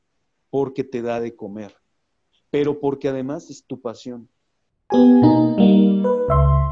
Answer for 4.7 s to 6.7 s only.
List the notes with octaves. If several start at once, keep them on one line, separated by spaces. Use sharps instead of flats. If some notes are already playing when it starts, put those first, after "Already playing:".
B3 G4 G#5
B2 A#3 D#4
G3 A#3 D#4
B4
C#2 E5 C6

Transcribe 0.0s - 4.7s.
porque te da de comer, pero porque además es tu pasión,